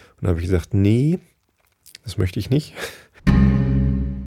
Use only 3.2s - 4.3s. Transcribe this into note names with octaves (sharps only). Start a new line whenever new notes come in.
C2 C#3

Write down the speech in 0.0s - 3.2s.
Und da habe ich gesagt, nee, das möchte ich nicht.